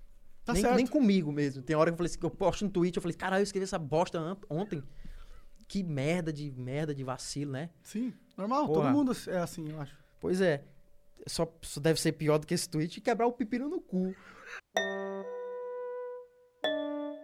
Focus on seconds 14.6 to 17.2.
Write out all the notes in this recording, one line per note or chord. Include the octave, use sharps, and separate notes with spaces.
G3 E5
B4
D4 D#5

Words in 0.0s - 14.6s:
Tá nem, nem comigo mesmo. Tem hora que eu falei assim, que eu posto no tweet, eu falei, caralho, eu escrevi essa bosta ontem. Que merda de merda de vacilo, né? Sim, normal. Porra. Todo mundo é assim, eu acho. Pois é. Só, só deve ser pior do que esse tweet e quebrar o pepino no cu.